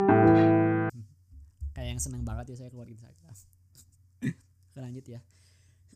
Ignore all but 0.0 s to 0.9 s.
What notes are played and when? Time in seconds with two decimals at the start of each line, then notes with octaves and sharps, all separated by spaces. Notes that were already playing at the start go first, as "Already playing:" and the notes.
Already playing: G3
0.09 A2
0.22 E3